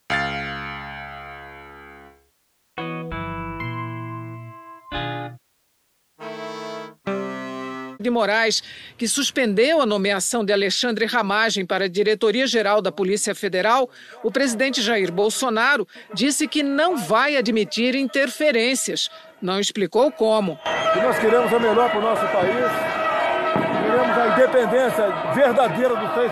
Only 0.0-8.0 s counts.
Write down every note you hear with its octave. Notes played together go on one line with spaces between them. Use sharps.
C#2 F5 A6
E3 B3 F#4 C#5 D#5
G1 E3 F3 E4
A#2 C6
B2 D#3 D4 F4 G#4
D#3 A3 E4
C3 G3 E5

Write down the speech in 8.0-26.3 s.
de Moraes, que suspendeu a nomeação de Alexandre Ramagem para a diretoria-geral da Polícia Federal, o presidente Jair Bolsonaro disse que não vai admitir interferências. Não explicou como. E nós queremos o melhor para o nosso país. Queremos a independência verdadeira dos três